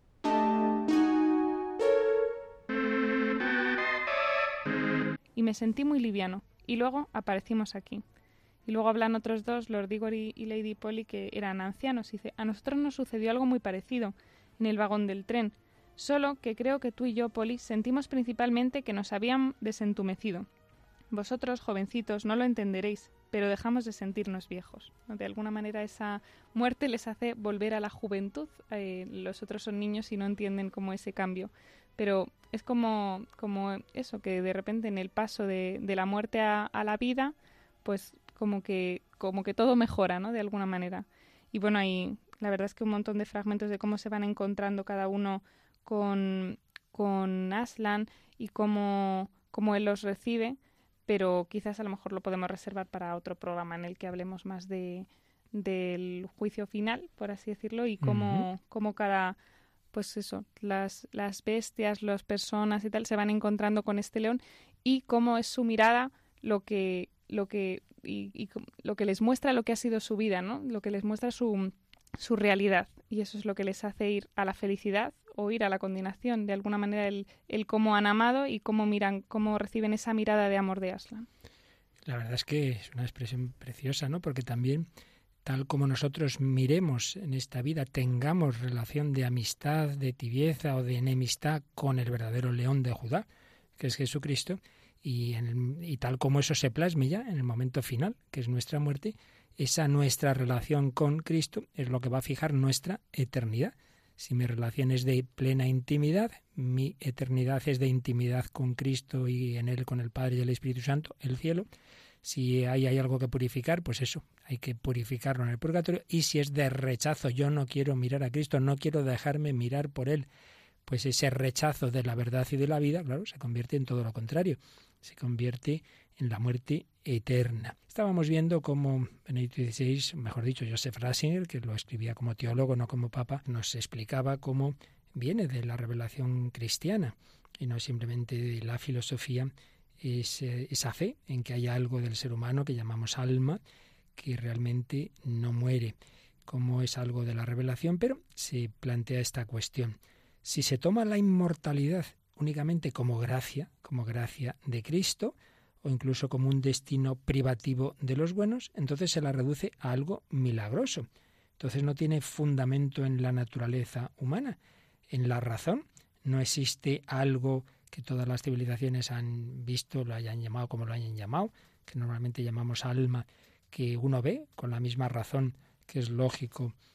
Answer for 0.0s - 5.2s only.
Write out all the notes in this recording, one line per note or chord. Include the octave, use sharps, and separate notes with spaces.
A3 D4 G4 D#5 A5
D#4 F#4 G#5
A4 A#4 C#5
A3 C4
B3 F#4 G5 A5
D#5 A5 C6
C#5 D5 E5 A5 D#6
D#3 G#3 C4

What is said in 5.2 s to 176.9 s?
Y me sentí muy liviano. Y luego aparecimos aquí. Y luego hablan otros dos, Lord Igor y, y Lady Polly, que eran ancianos. Y dice, a nosotros nos sucedió algo muy parecido en el vagón del tren. Solo que creo que tú y yo, Polly, sentimos principalmente que nos habían desentumecido. Vosotros, jovencitos, no lo entenderéis, pero dejamos de sentirnos viejos. De alguna manera esa muerte les hace volver a la juventud. Eh, los otros son niños y no entienden como ese cambio. Pero es como, como eso, que de repente en el paso de, de la muerte a, a la vida, pues como que, como que todo mejora, ¿no? De alguna manera. Y bueno, hay la verdad es que un montón de fragmentos de cómo se van encontrando cada uno con, con Aslan y cómo, cómo él los recibe, pero quizás a lo mejor lo podemos reservar para otro programa en el que hablemos más de del juicio final, por así decirlo, y cómo, cómo cada pues eso, las, las bestias, las personas y tal se van encontrando con este león y cómo es su mirada lo que lo que y, y lo que les muestra lo que ha sido su vida, ¿no? Lo que les muestra su su realidad y eso es lo que les hace ir a la felicidad o ir a la condenación, de alguna manera el, el cómo han amado y cómo miran, cómo reciben esa mirada de amor de Aslan. La verdad es que es una expresión preciosa, ¿no? Porque también, tal como nosotros miremos en esta vida, tengamos relación de amistad, de tibieza o de enemistad con el verdadero león de Judá, que es Jesucristo, y, en el- y tal como eso se plasme ya en el momento final, que es nuestra muerte, esa nuestra relación con Cristo es lo que va a fijar nuestra eternidad. Si mi relación es de plena intimidad, mi eternidad es de intimidad con Cristo y en Él con el Padre y el Espíritu Santo, el cielo. Si ahí hay algo que purificar, pues eso, hay que purificarlo en el purgatorio. Y si es de rechazo, yo no quiero mirar a Cristo, no quiero dejarme mirar por Él, pues ese rechazo de la verdad y de la vida, claro, se convierte en todo lo contrario, se convierte en la muerte eterna. Estábamos viendo cómo Benedicto XVI, mejor dicho, Joseph Ratzinger, que lo escribía como teólogo, no como papa, nos explicaba cómo viene de la revelación cristiana y no simplemente de la filosofía, es, eh, esa fe en que hay algo del ser humano que llamamos alma, que realmente no muere, como es algo de la revelación, pero se plantea esta cuestión. Si se toma la inmortalidad únicamente como gracia, como gracia de Cristo, o incluso como un destino privativo de los buenos, entonces se la reduce a algo milagroso. Entonces no tiene fundamento en la naturaleza humana, en la razón. No existe algo que todas las civilizaciones han visto, lo hayan llamado como lo hayan llamado, que normalmente llamamos alma, que uno ve con la misma razón que es lógico